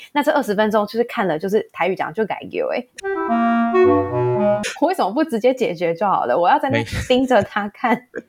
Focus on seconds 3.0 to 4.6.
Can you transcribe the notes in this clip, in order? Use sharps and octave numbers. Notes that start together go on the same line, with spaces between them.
G4
E4
A#3
F#4
G2
B2
G#3